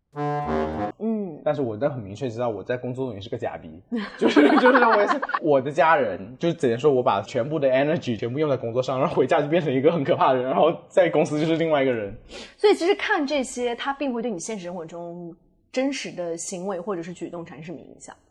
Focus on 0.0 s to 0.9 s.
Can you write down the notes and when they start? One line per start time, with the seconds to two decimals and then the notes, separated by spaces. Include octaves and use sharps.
0.15 D3
0.44 D#2
0.75 G#2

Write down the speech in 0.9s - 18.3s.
嗯，但是我都很明确知道我在工作中也是个假逼，就是就是我也是我的家人，就是只能说我把全部的 energy 全部用在工作上，然后回家就变成一个很可怕的人，然后在公司就是另外一个人。所以其实看这些，他并不会对你现实生活中真实的行为或者是举动产生什么影响。